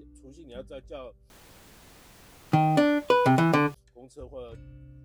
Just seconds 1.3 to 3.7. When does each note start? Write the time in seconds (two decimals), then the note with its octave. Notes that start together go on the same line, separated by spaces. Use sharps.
2.53 D#3
2.77 D4
3.10 B4
3.26 C3
3.38 E3
3.53 D3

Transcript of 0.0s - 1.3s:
除夕你要再叫